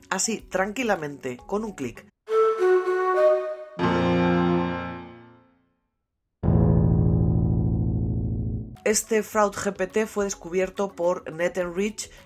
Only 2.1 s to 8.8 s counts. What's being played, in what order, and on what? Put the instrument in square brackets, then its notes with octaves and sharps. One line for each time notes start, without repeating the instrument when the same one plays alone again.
[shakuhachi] A4
F#4
F#4
D#5
[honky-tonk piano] F2 A#2 [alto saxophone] F3 [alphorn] C4
[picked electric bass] E1 A1